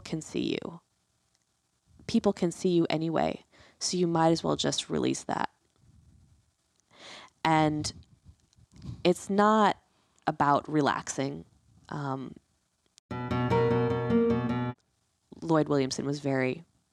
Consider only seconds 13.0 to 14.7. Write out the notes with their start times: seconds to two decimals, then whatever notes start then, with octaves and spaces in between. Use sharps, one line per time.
13.11 B2
13.31 B2
13.50 B2 A#4
13.70 B2
13.90 B2
14.10 A#3
14.30 B2
14.49 B2